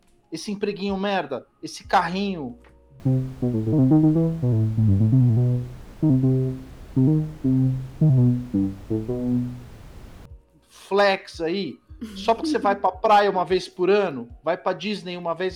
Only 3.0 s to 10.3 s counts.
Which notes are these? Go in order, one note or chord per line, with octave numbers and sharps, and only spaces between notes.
C3
B2
A2
A2
D#3
C3
D#3
D#3
E3
B2
A2
A2
G2
A2
C3
B2
A2
B2
D#3
C3
C3
C3
D#3
C3
D#3
C3
B2
G2
A2
B2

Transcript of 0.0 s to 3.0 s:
Esse empreguinho merda, esse carrinho